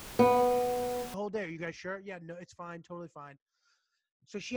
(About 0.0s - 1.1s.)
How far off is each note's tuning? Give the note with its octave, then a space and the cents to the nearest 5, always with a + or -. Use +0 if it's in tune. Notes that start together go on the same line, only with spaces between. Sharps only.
B3 -5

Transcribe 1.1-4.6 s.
whole day. Are you guys sure? Yeah, no, it's fine, totally fine. So she